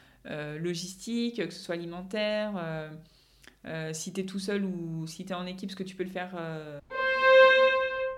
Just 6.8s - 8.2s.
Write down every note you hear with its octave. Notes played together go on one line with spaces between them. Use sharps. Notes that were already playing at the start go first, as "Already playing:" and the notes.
C5